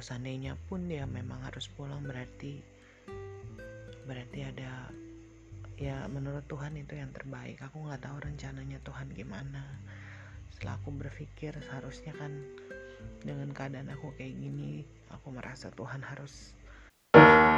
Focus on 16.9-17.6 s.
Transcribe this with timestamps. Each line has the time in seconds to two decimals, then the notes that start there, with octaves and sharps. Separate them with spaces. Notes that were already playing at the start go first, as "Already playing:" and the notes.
17.14 D#2 D#3 A#4